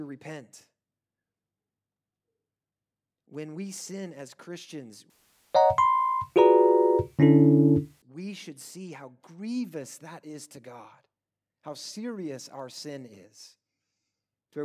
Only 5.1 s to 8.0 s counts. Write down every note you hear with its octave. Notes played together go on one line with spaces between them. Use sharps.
C#5 D#5 F#5 A#5
B5 C6
F4 F#4 G#4 B4 D5 A#5
D3 C#4 D4 E4 A4